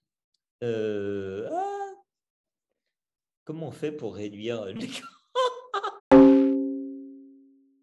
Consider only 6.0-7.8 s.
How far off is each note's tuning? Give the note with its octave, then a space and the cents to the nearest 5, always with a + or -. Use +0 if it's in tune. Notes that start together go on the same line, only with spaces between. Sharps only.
C#4 -25 G4 +0 C5 +0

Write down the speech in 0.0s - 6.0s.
Euh, ah Comment on fait pour réduire l'écran